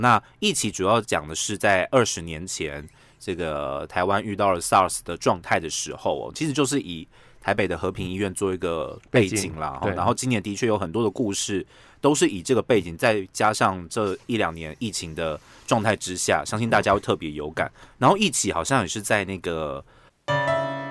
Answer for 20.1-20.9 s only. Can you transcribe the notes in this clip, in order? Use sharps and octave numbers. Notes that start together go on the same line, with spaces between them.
C#3 D5
E5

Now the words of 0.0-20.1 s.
那一起主要讲的是在二十年前。这个台湾遇到了 SARS 的状态的时候哦，其实就是以 台北的和平医院做一个背景啦。然后今年的确有很多的故事都是以这个背景，再加上这一两年疫情的状态之下，相信大家会特别有感。然后一起好像也是在那个